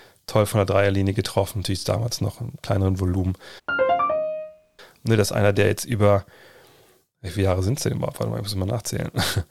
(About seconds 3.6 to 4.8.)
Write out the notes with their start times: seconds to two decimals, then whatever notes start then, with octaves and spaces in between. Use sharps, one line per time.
3.68 F6
3.79 C5
3.89 F5
3.99 D6
4.09 D#5